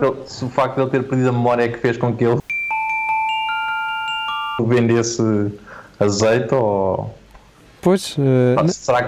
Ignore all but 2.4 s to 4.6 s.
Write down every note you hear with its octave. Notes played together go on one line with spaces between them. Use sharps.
D7
A5
D7
A5
F7
F6
F6
F7
F7
D6